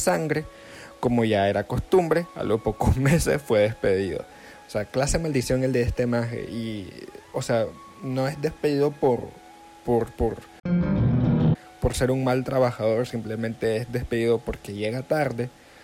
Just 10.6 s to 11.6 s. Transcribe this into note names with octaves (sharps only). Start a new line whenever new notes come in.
F3
D2 G3
C2 A#2 E3
B2 A3 B3
D#3 E3 G3 A#3
E1 A1 A#2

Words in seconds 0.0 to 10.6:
sangre. Como ya era costumbre, a los pocos meses fue despedido. O sea, clase maldición el de este maje. Y, o sea, no es despedido por, por,